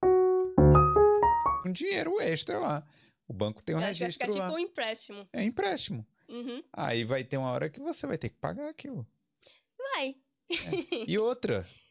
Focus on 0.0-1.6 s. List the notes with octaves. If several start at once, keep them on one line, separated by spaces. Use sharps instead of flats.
F#4
D2
D#6
G#4
A#5
C#6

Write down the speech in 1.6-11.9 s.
um dinheiro extra lá. O banco tem um Eu acho que vai ficar registro tipo lá. um empréstimo. É empréstimo. Uhum. Aí vai ter uma hora que você vai ter que pagar aquilo. Vai. E outra,